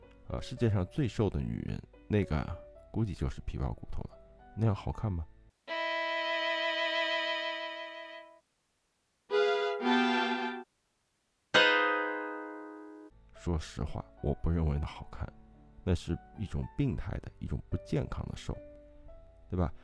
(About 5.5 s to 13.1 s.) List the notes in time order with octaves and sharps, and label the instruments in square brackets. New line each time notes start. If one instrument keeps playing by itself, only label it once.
[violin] E4 D#5
[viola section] G#4 B4 F5
B3 F#4 G4 F5 G5 A5
[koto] D#4 F4 G#4 B4 C5 D#5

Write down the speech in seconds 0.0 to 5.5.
呃，世界上最瘦的女人。那个估计就是皮包骨头了，那样好看吗？